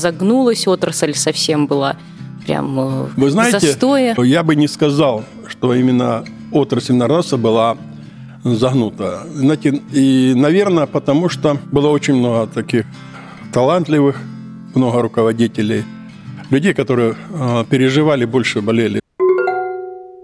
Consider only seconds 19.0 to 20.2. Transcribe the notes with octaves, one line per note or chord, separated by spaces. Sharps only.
F#4
G4
B4
F#5